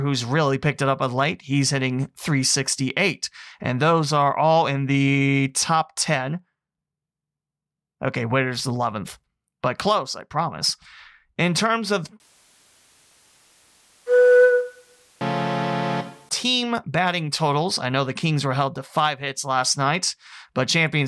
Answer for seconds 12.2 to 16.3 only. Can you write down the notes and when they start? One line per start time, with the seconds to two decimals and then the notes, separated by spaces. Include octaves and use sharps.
14.08 B4
15.21 C#3 F3 A3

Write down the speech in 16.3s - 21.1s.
team batting totals, I know the Kings were held to five hits last night, but Champion